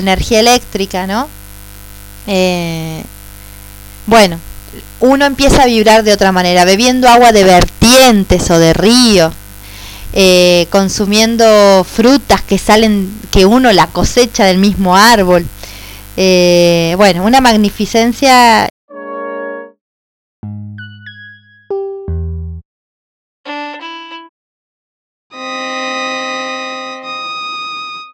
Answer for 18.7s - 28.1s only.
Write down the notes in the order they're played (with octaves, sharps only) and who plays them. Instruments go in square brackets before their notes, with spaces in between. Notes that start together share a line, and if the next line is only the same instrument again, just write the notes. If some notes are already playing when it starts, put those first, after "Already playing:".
[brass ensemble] G#3 A#3 D4 A#4 C#5
[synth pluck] G#2
F#6
G#6
G4
E2
[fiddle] D4
E4
[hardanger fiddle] C4 D#5 [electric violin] D#6 B6
[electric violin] D#6